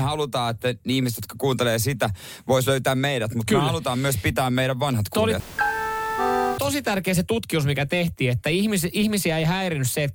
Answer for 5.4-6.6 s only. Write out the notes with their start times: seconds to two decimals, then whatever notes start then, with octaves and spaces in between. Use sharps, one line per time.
5.59 A4 G#5 E6 G6
6.18 B3 G4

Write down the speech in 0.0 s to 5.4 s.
Me halutaan, että ihmiset, jotka kuuntelee sitä, vois löytää meidät, mutta Kyllä. me halutaan myös pitää meidän vanhat kuulijat.